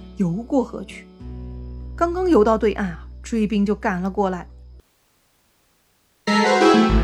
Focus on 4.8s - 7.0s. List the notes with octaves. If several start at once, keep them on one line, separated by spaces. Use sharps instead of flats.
G#3 A4 A#5 B6 C7
F#4 B4 C5
E4 F#4 G#4 G5 G#5 E6
A3
G#1